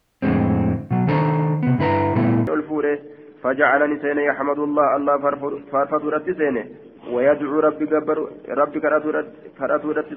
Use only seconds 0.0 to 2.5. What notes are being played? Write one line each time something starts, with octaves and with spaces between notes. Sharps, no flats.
F2 A2 D3 G#3 C4
B2 F#3
D#3 D4 A4 C5 A#5
C3 B3
G2 D3 E4 B4 A#5
A#2 G3 A3 B3 E4